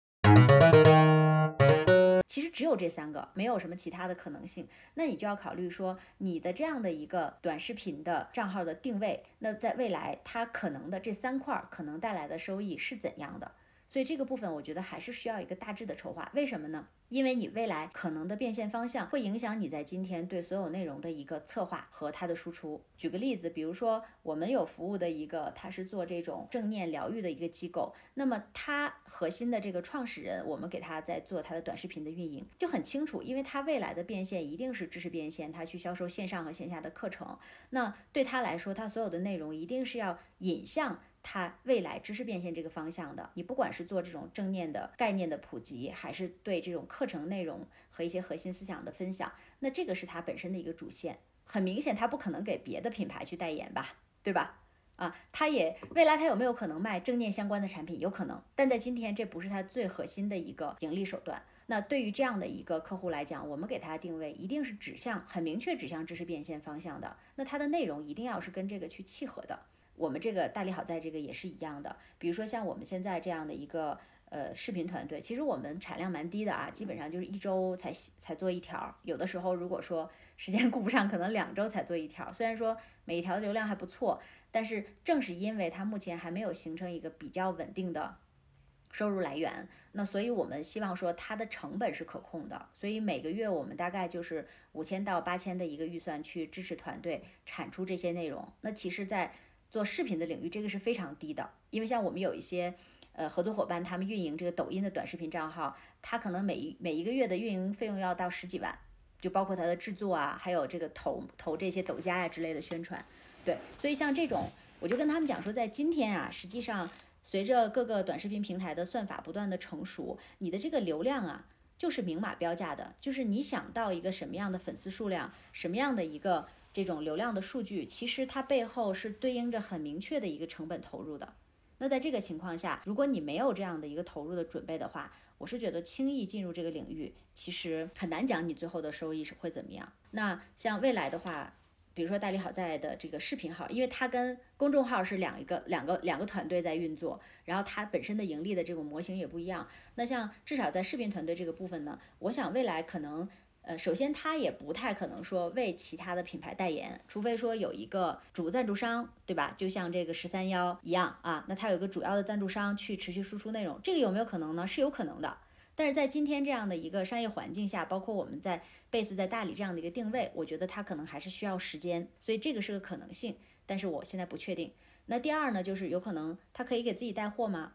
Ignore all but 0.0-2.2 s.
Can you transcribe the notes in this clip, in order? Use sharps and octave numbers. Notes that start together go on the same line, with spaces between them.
G#2
B2
C#3
E3
D#3
D#3
C#3
D#3
F#3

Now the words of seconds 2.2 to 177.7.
其实只有这三个，没有什么其他的可能性。那你就要考虑说，你的这样的一个短视频的账号的定位，那在未来它可能的这三块可能带来的收益是怎样的？所以这个部分，我觉得还是需要一个大致的筹划。为什么呢？因为你未来可能的变现方向会影响你在今天对所有内容的一个策划和它的输出。举个例子，比如说我们有服务的一个，他是做这种正念疗愈的一个机构，那么他核心的这个创始人，我们给他在做他的短视频的运营，就很清楚，因为他未来的变现一定是知识变现，他去销售线上和线下的课程，那对他来说，他所有的内容一定是要引向。它未来知识变现这个方向的，你不管是做这种正念的概念的普及，还是对这种课程内容和一些核心思想的分享，那这个是它本身的一个主线。很明显，它不可能给别的品牌去代言吧，对吧？啊，它也未来它有没有可能卖正念相关的产品？有可能，但在今天这不是它最核心的一个盈利手段。那对于这样的一个客户来讲，我们给他定位一定是指向很明确指向知识变现方向的，那它的内容一定要是跟这个去契合的。我们这个大利好在这个也是一样的，比如说像我们现在这样的一个呃视频团队，其实我们产量蛮低的啊，基本上就是一周才才做一条，有的时候如果说时间顾不上，可能两周才做一条。虽然说每一条的流量还不错，但是正是因为它目前还没有形成一个比较稳定的。收入来源，那所以我们希望说它的成本是可控的，所以每个月我们大概就是五千到八千的一个预算去支持团队产出这些内容。那其实，在做视频的领域，这个是非常低的，因为像我们有一些呃合作伙伴，他们运营这个抖音的短视频账号，他可能每一每一个月的运营费用要到十几万，就包括他的制作啊，还有这个投投这些抖加呀之类的宣传。对，所以像这种，我就跟他们讲说，在今天啊，实际上。随着各个短视频平台的算法不断的成熟，你的这个流量啊，就是明码标价的，就是你想到一个什么样的粉丝数量，什么样的一个这种流量的数据，其实它背后是对应着很明确的一个成本投入的。那在这个情况下，如果你没有这样的一个投入的准备的话，我是觉得轻易进入这个领域，其实很难讲你最后的收益是会怎么样。那像未来的话。比如说大理好在的这个视频号，因为它跟公众号是两一个两个两个团队在运作，然后它本身的盈利的这种模型也不一样。那像至少在视频团队这个部分呢，我想未来可能，呃，首先它也不太可能说为其他的品牌代言，除非说有一个主赞助商，对吧？就像这个十三幺一样啊，那它有个主要的赞助商去持续输出内容，这个有没有可能呢？是有可能的。但是在今天这样的一个商业环境下，包括我们在贝斯在大理这样的一个定位，我觉得它可能还是需要时间，所以这个是个可能性，但是我现在不确定。那第二呢，就是有可能它可以给自己带货吗？